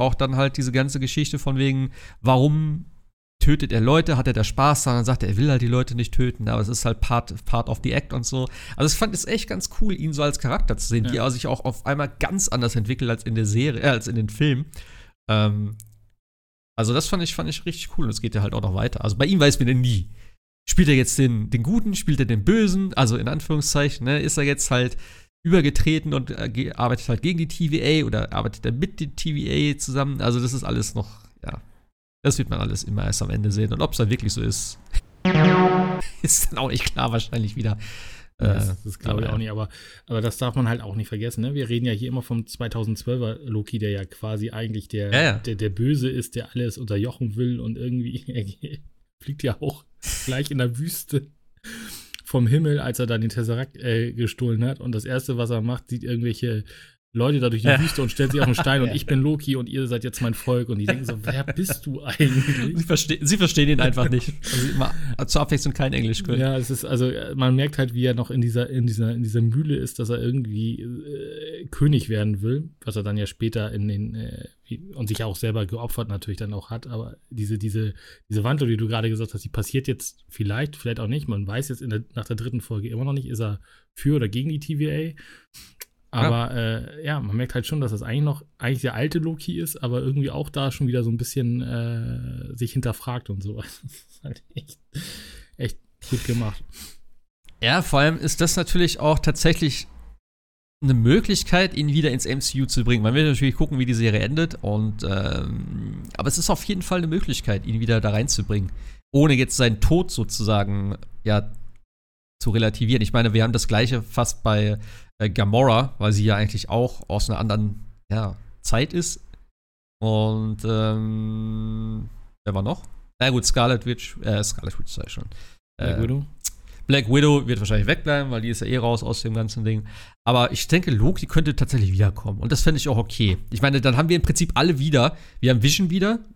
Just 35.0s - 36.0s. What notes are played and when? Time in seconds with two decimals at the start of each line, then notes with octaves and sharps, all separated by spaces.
35.25 F#3
35.35 D#3
35.44 F#3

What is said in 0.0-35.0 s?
Auch dann halt diese ganze Geschichte von wegen, warum tötet er Leute, hat er da Spaß daran, sagt er, er will halt die Leute nicht töten, aber es ist halt Part, part of the Act und so. Also ich fand es echt ganz cool, ihn so als Charakter zu sehen, ja. wie er sich auch auf einmal ganz anders entwickelt als in der Serie, äh, als in den Film. Ähm, also das fand ich, fand ich richtig cool und es geht ja halt auch noch weiter. Also bei ihm weiß man ja nie. Spielt er jetzt den, den Guten, spielt er den Bösen, also in Anführungszeichen, ne, ist er jetzt halt übergetreten und äh, arbeitet halt gegen die TVA oder arbeitet er mit der TVA zusammen. Also das ist alles noch, ja, das wird man alles immer erst am Ende sehen. Und ob es dann wirklich so ist,